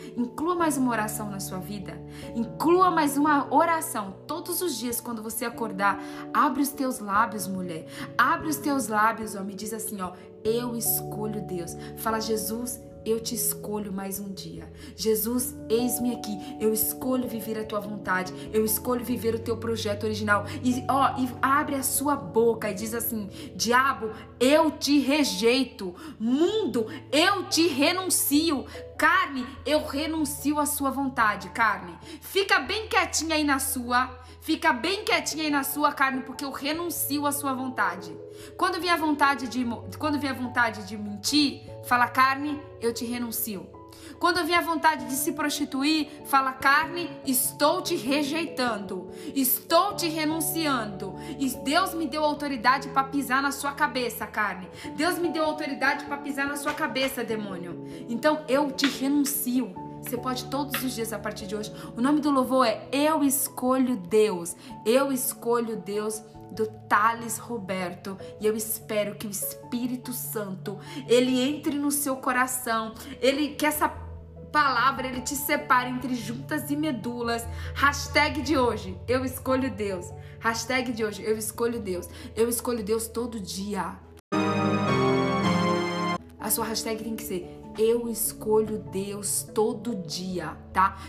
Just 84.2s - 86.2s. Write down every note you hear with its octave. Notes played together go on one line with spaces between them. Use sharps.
G#2 D#3 G3 D#6
F2 C3 G3 C#6
G#2 F3 C6